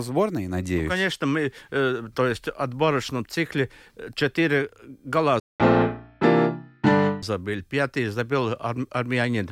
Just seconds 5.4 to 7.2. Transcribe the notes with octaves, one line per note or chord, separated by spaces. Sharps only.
A#1 A#2 A3 C4 F4
C3 E3 A#3 D4 F4
G2 D3 G3 D4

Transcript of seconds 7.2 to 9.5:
забили. Пятый забил ар армянин